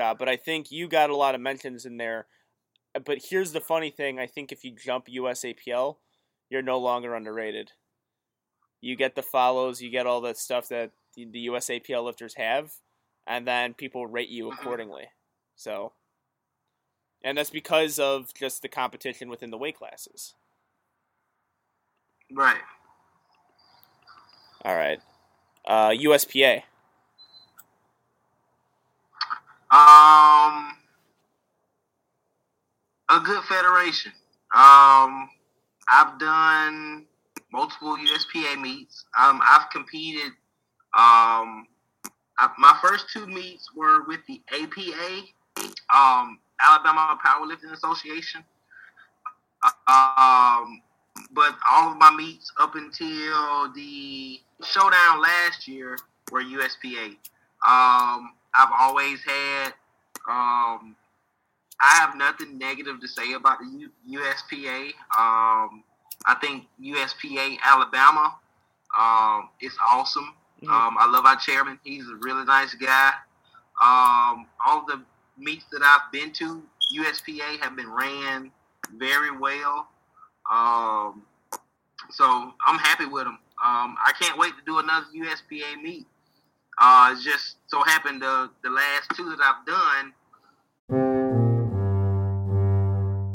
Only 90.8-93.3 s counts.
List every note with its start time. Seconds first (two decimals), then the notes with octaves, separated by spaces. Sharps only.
90.91 C3
91.31 A#2
91.69 G2
92.48 G2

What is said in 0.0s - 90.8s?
job, but I think you got a lot of mentions in there. But here's the funny thing: I think if you jump USAPL, you're no longer underrated. You get the follows, you get all the stuff that the, USAPL lifters have, and then people rate you Mhm. accordingly. So, and that's because of just the competition within the weight classes. Right. All right, uh, USPA. Um, a good federation. Um, I've done multiple USPA meets. Um, I've competed. Um, I, my first two meets were with the APA, um, Alabama Powerlifting Association. Um, but all of my meets up until the showdown last year were USPA. Um, I've always had. Um, I have nothing negative to say about the U- USPA. Um, I think USPA Alabama um, is awesome. Mhm. Um, I love our chairman. He's a really nice guy. Um, all the meets that I've been to, USPA have been ran very well. Um, so I'm happy with them. Um, I can't wait to do another USPA meet. Uh, just so happened the the last two that I've done